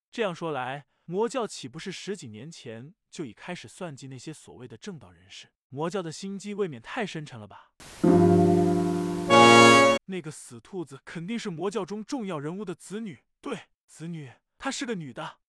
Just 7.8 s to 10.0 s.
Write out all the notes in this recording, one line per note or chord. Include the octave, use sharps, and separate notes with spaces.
G2 F3
A#2 C#3 C#4 C#5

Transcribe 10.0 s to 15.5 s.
那个死兔子肯定是魔教中重要人物的子女。对，子女，她是个女的。